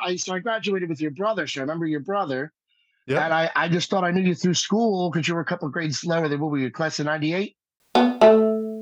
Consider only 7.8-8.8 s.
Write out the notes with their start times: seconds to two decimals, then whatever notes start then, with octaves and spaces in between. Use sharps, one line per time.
7.95 B3
8.21 A3